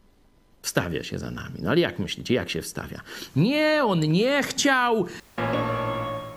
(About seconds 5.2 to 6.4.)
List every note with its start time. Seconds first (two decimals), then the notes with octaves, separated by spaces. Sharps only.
5.38 A1 A#2 A#3 C#4 B4
5.53 D4 C#5